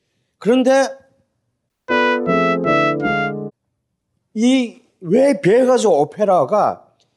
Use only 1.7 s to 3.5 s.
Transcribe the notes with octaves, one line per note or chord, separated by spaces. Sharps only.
B3 F4 A4 B4 D5
F3 A3 C4 G#4 E5
D3 A3 E4 B4 D5 E5
D3 G#3 D4 F5